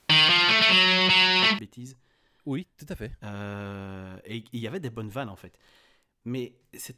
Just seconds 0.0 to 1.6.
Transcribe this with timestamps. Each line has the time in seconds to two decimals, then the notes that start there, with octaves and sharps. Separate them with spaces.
0.10 D#3
0.29 F3
0.49 A3
0.61 A3
0.69 F#3
1.09 F#3
1.43 A3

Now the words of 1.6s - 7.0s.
bêtises. Oui, tout à fait. Euh, et il y avait des bonnes vannes, en fait. Mais